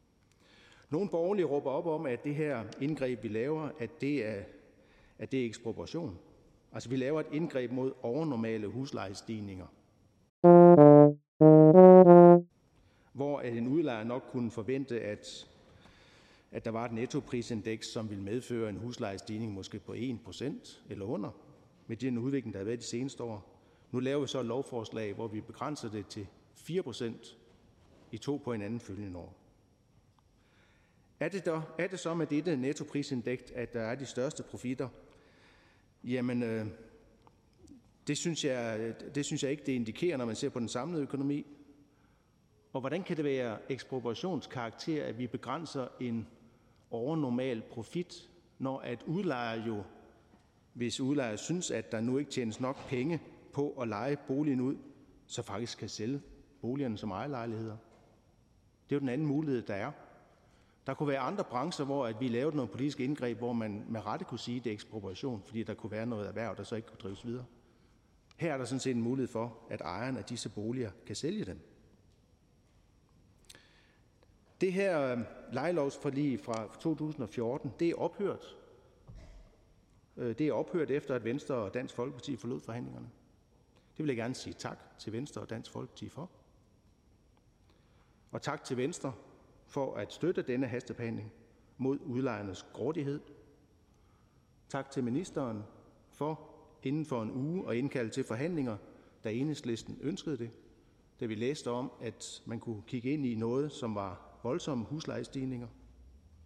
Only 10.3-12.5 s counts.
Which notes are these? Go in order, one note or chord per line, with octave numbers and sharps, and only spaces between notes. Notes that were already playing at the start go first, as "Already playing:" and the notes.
F3
D3
D#3
F#3
F3